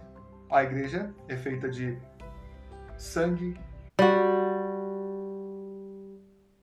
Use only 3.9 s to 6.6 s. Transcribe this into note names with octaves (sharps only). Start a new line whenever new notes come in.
G3 F#4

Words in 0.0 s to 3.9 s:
A igreja é feita de sangue